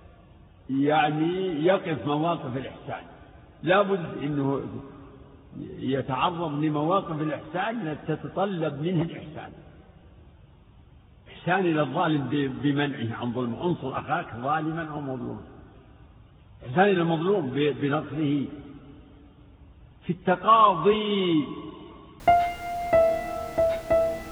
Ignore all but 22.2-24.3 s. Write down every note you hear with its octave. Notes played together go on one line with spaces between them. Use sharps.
F5
E5
E5
E5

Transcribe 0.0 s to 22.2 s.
يعني يقف مواقف الإحسان. لابد أنه يتعرض لمواقف الإحسان تتطلب منه الإحسان. إحسان إلى الظالم بمنعه عن ظلمه. انصر أخاك ظالما أو مظلوما. إحسان إلى المظلوم بنصره. في التقاضي